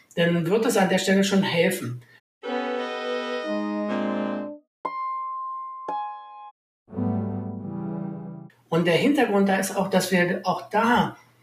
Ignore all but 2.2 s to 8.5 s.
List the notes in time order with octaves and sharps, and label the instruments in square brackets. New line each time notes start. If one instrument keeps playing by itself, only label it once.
[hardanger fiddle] B3 C#4 [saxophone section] G4 A4 B4
[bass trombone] B3 [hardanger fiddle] D#5
[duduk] G#3 [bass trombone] D#4
[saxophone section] A#2 C4 [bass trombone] D4
[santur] C6
G#5
[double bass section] G#2 F#3 G3 A3 B3
C#3 E3 G3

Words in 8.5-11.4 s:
Und der Hintergrund da ist auch, dass wir auch da